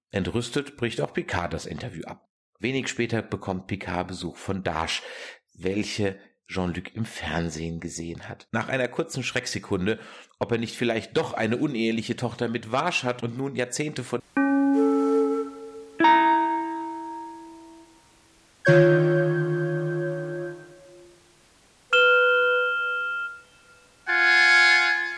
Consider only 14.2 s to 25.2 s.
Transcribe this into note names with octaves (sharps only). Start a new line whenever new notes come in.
C#4
A4
E4 A#5
D3 D#3 F4 C#5 G6 G#6
B4 F6 E7 G7
F4 F#5 G#5